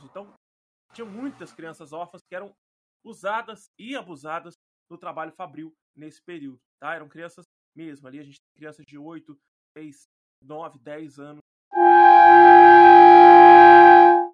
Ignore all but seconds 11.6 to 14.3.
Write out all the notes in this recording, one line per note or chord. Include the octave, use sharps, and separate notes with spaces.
F4 G5 G#5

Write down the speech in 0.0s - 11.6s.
Então, tinha muitas crianças órfãs que eram usadas e abusadas no trabalho fabril nesse período. Tá? Eram crianças mesmo. Ali a gente tem crianças de 8, 6, 9, 10 anos